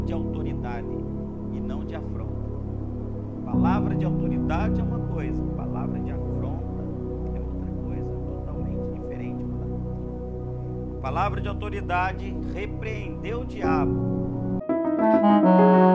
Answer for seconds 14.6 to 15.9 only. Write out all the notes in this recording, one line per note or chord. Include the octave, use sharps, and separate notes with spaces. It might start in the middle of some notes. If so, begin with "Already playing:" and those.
Already playing: D#5
E4
D#4
A3 E4
E4
G#3
D#4
F#3 E4
G#4
F#4